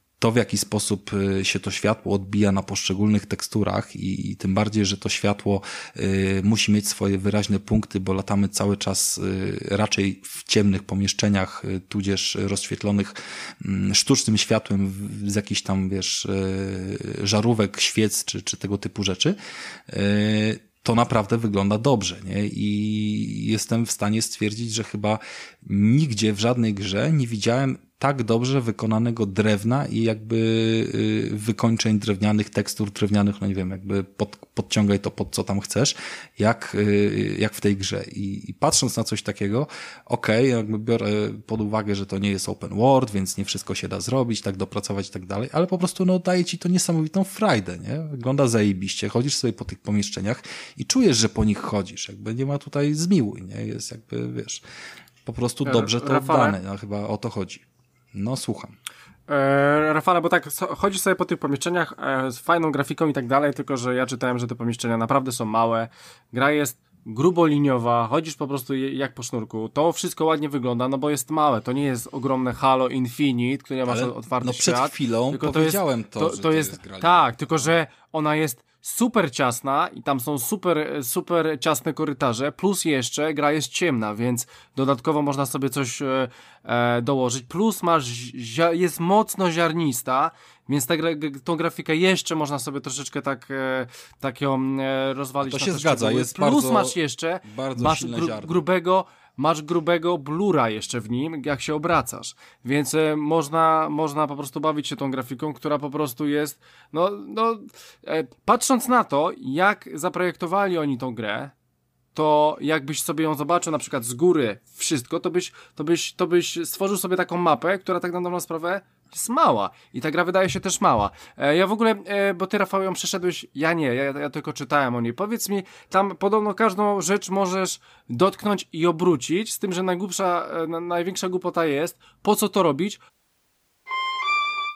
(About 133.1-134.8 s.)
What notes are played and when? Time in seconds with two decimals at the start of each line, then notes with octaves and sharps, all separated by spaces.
133.89 C6
134.24 D6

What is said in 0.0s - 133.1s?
to, w jaki sposób y, się to światło odbija na poszczególnych teksturach i, tym bardziej, że to światło y, musi mieć swoje wyraźne punkty, bo latamy cały czas y, raczej w ciemnych pomieszczeniach, tudzież rozświetlonych y, sztucznym światłem z jakichś tam, wiesz, żarówek, świec czy, czy tego typu rzeczy to naprawdę wygląda dobrze, nie? I jestem w stanie stwierdzić, że chyba nigdzie w żadnej grze nie widziałem tak dobrze wykonanego drewna i jakby y, wykończeń drewnianych, tekstur drewnianych, no nie wiem, jakby pod, podciągaj to pod co tam chcesz, jak, y, jak w tej grze. I, i patrząc na coś takiego, okej, okay, jakby biorę pod uwagę, że to nie jest open world, więc nie wszystko się da zrobić, tak dopracować i tak dalej, ale po prostu no daje ci to niesamowitą frajdę, nie? Wygląda zajebiście, chodzisz sobie po tych pomieszczeniach i czujesz, że po nich chodzisz, jakby nie ma tutaj zmiłuj, nie? Jest jakby, wiesz, po prostu dobrze to Rafale, oddane, no, chyba o to chodzi. No, słucham. E, Rafale, bo tak, chodzi sobie po tych pomieszczeniach e, z fajną grafiką i tak dalej, tylko że ja czytałem, że te pomieszczenia naprawdę są małe. Gra jest gruboliniowa, chodzisz po prostu jak po sznurku. To wszystko ładnie wygląda, no bo jest małe. To nie jest ogromne Halo Infinite, które masz otwarty no przed świat. chwilą tylko powiedziałem to, jest, to, to, to jest, jest Tak, tylko że ona jest super ciasna i tam są super, super ciasne korytarze, plus jeszcze gra jest ciemna, więc dodatkowo można sobie coś e, e dołożyć, plus masz, jest mocno ziarnista, więc ta, tą grafikę jeszcze można sobie troszeczkę tak, e, tak ją e, rozwalić. To się zgadza, jest plus bardzo, masz jeszcze, bardzo masz gru, grubego masz grubego blura jeszcze w nim, jak się obracasz. Więc e, można, można po prostu bawić się tą grafiką, która po prostu jest, no, no, e, patrząc na to, jak zaprojektowali oni tą grę, to jakbyś sobie ją zobaczył na przykład z góry wszystko, to byś, to byś, to byś stworzył sobie taką mapę, która tak na dobrą sprawę jest mała. I ta gra wydaje się też mała. E, ja w ogóle, e, bo ty Rafał ją przeszedłeś, ja nie, ja, ja tylko czytałem o niej. Powiedz mi, tam podobno każdą rzecz możesz dotknąć i obrócić, z tym, że najgłupsza, e, największa głupota jest, po co to robić,